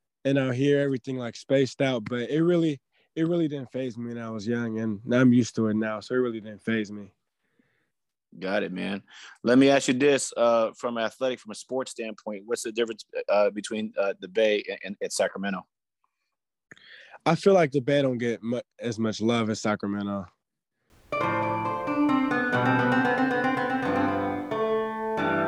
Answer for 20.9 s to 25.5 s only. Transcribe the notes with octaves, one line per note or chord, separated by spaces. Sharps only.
D5
A2 F3 C5
D5
C5
D4
C4
B3
B2 G3 B3
C4
B3
C4
B3
C4
B3
C4
B3
C4
G2 F3 B3
C4
B3
A3
G2 E3 G3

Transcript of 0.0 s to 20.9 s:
and out here everything like spaced out. But it really it really didn't faze me when I was young, and I'm used to it now, so it really didn't faze me. Got it, man. Let me ask you this: uh, from athletic, from a sports standpoint, what's the difference uh, between uh, the Bay and, and, Sacramento? I feel like the Bay don't get much, as much love as Sacramento.